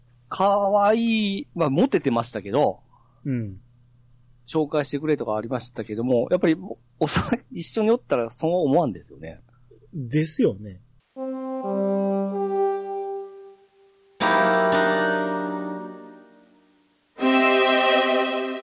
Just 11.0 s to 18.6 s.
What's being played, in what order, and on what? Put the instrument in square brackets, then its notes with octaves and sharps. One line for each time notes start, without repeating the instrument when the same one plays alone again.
[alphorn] C4
G3
G4
[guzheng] F#3 A#3 D#4 E4 G4
D4 D#4
[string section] C4 G4 D#5 E5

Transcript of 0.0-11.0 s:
可愛い、まあモテてましたけど、うん。紹介してくれとかありましたけども、やっぱり、おさ、一緒におったらそう思わんですよね。ですよね。